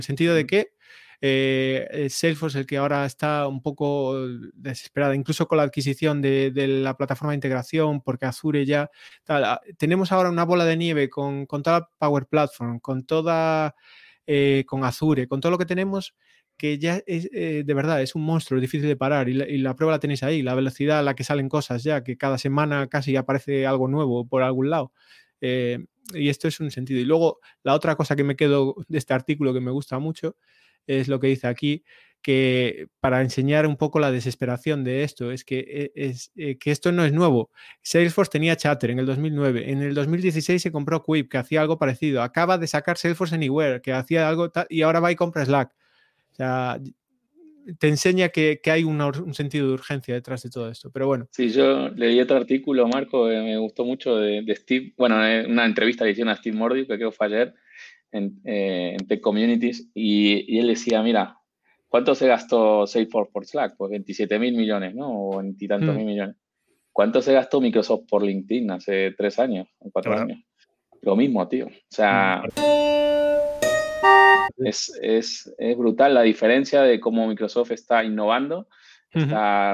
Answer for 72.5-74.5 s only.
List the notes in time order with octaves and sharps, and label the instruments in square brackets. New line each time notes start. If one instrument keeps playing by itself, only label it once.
[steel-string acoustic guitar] D4
D#5
[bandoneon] G4 A#5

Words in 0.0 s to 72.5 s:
el sentido de que eh, Salesforce, el que ahora está un poco desesperada, incluso con la adquisición de, la plataforma de integración, porque Azure ya, ah, tenemos ahora una bola de nieve con, con toda la Power Platform, con toda, eh, con Azure, con todo lo que tenemos que ya es, eh, de verdad, es un monstruo, es difícil de parar y la, prueba la tenéis ahí, la velocidad a la que salen cosas ya, que cada semana casi aparece algo nuevo por algún lado. Eh, y esto es un sentido. Y luego, la otra cosa que me quedo de este artículo que me gusta mucho es lo que dice aquí, que para enseñar un poco la desesperación de esto, es que, eh, es, que esto no es nuevo. Salesforce tenía Chatter en el 2009, en el 2016 se compró Quip, que hacía algo parecido, acaba de sacar Salesforce Anywhere, que hacía algo y ahora va y compra Slack. O sea, te enseña que, hay un sentido de urgencia detrás de todo esto. Pero bueno. Sí, yo leí otro artículo, Marco, que me gustó mucho de, Steve, bueno, una entrevista que hicieron a Steve Mordy, que creo que fue ayer, en, eh, Tech Communities, y, él decía, mira, ¿Cuánto se gastó Salesforce por Slack? Pues 27 mil millones, ¿no? O 20 tantos Mm. mil millones. ¿Cuánto se gastó Microsoft por LinkedIn hace tres años o cuatro Claro. años? Lo mismo, tío. O sea,